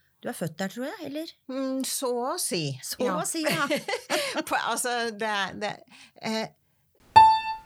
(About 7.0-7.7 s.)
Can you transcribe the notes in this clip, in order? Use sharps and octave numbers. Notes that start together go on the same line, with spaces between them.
A5